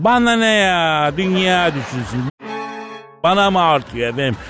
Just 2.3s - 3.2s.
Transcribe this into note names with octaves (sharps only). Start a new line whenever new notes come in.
C#3 A3 G#5 A5 C#6